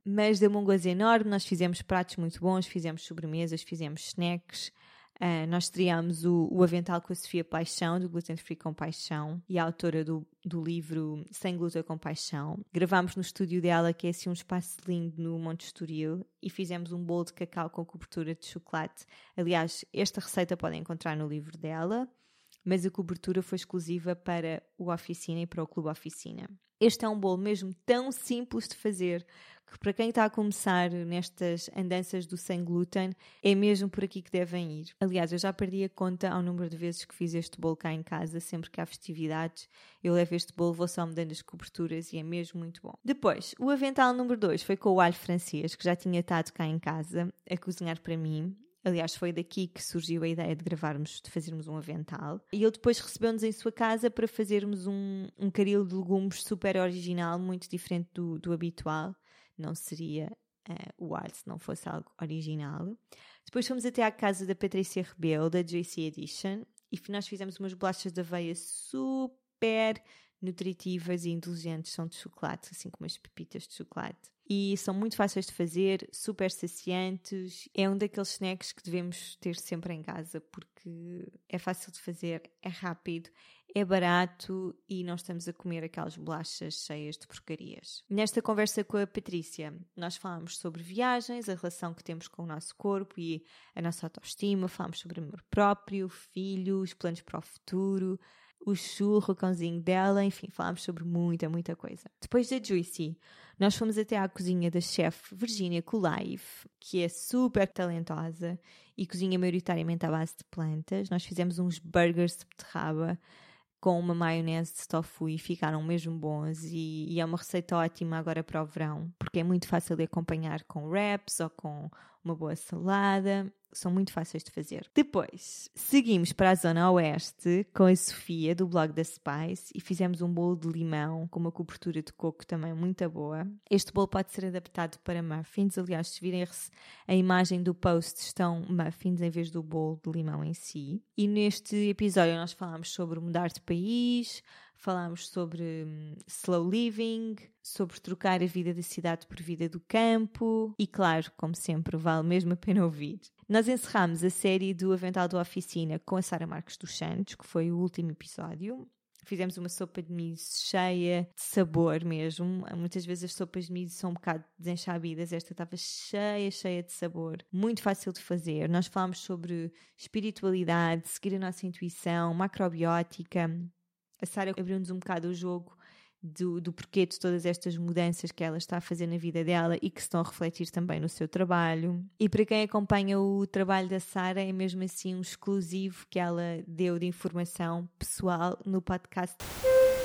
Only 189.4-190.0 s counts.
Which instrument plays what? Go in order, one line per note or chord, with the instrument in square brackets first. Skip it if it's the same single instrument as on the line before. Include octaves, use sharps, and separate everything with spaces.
[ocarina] C5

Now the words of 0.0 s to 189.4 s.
Mas deu-me um gozo enorme, nós fizemos pratos muito bons, fizemos sobremesas, fizemos snacks. Uh, nós estreámos o, o Avental com a Sofia Paixão, do Gluten Free com Paixão, e a autora do, do livro Sem Glúten com Paixão. Gravámos no estúdio dela, que é assim um espaço lindo no Monte Estoril, e fizemos um bolo de cacau com cobertura de chocolate. Aliás, esta receita podem encontrar no livro dela mas a cobertura foi exclusiva para o Oficina e para o Clube Oficina. Este é um bolo mesmo tão simples de fazer que para quem está a começar nestas andanças do sem glúten é mesmo por aqui que devem ir. Aliás, eu já perdi a conta ao número de vezes que fiz este bolo cá em casa, sempre que há festividades, eu levo este bolo, vou só mudando as coberturas e é mesmo muito bom. Depois, o avental número 2 foi com o alho francês, que já tinha estado cá em casa a cozinhar para mim Aliás, foi daqui que surgiu a ideia de gravarmos, de fazermos um avental. E ele depois recebeu-nos em sua casa para fazermos um, um caril de legumes super original, muito diferente do, do habitual. Não seria uh, o ar se não fosse algo original. Depois fomos até à casa da Patrícia Rebelo, da Juicy Edition, e nós fizemos umas bolachas de aveia super nutritivas e indulgentes, são de chocolate, assim como as pepitas de chocolate e são muito fáceis de fazer, super saciantes. É um daqueles snacks que devemos ter sempre em casa porque é fácil de fazer, é rápido, é barato e não estamos a comer aquelas bolachas cheias de porcarias. Nesta conversa com a Patrícia, nós falamos sobre viagens, a relação que temos com o nosso corpo e a nossa autoestima, falamos sobre amor próprio, filhos, planos para o futuro o churro, o cãozinho dela, enfim, falámos sobre muita, muita coisa. Depois da Juicy, nós fomos até à cozinha da chefe Virginia Kulaiv, que é super talentosa e cozinha maioritariamente à base de plantas. Nós fizemos uns burgers de beterraba com uma maionese de tofu e ficaram mesmo bons e, e, é uma receita ótima agora para o verão, porque é muito fácil de acompanhar com wraps ou com uma boa salada são muito fáceis de fazer. Depois, seguimos para a zona oeste com a Sofia do blog da Spice e fizemos um bolo de limão com uma cobertura de coco também muito boa. Este bolo pode ser adaptado para muffins, aliás, se virem a imagem do post estão muffins em vez do bolo de limão em si. E neste episódio nós falamos sobre mudar de país, falámos sobre hum, slow living, sobre trocar a vida da cidade por vida do campo e, claro, como sempre, vale mesmo a pena ouvir. Nós encerramos a série do Avental da Oficina com a Sara Marques dos Santos, que foi o último episódio. Fizemos uma sopa de milho cheia de sabor mesmo. Muitas vezes as sopas de milho são um bocado desenchabidas. Esta estava cheia, cheia de sabor. Muito fácil de fazer. Nós falámos sobre espiritualidade, seguir a nossa intuição, macrobiótica, a Sara abriu-nos um bocado o jogo do, do porquê de todas estas mudanças que ela está a fazer na vida dela e que se estão a refletir também no seu trabalho. E para quem acompanha o trabalho da Sara, é mesmo assim um exclusivo que ela deu de informação pessoal no podcast.